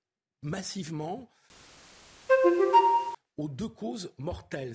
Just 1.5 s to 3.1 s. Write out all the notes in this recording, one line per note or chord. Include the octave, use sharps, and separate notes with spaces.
C5
F4
G4
A#5